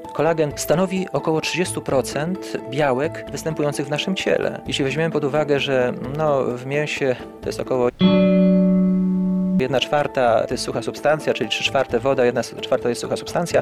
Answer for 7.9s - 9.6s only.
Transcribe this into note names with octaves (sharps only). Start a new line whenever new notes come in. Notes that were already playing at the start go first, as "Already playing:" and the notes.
F#3 D4